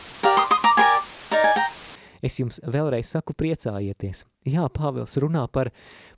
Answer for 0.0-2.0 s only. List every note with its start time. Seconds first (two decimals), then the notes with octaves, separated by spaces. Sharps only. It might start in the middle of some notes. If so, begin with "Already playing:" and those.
0.23 G4 A#4 D5 F5
0.37 C6 D#6
0.51 C6 D#6
0.64 A#5 D6
0.77 G4 A#4 D5 G#5 C6
1.31 D#4 A#4 D5 A#5
1.44 G#5
1.56 G5 A#5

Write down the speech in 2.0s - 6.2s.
Es jums vēlreiz saku, priecājieties. Jā, Pāvils runā par,